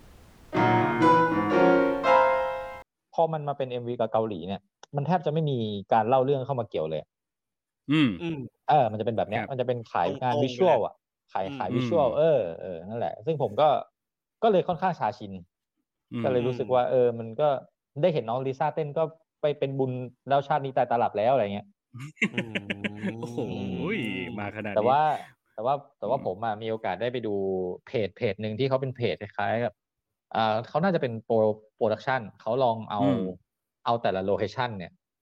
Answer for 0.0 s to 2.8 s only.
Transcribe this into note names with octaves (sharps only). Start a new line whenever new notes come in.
A#2 F#3 D#4
A#2
E3 B4
G#2
F3 C#4 F#4 A#4 C#5
C5 E5 F5 G#5 A#5 B5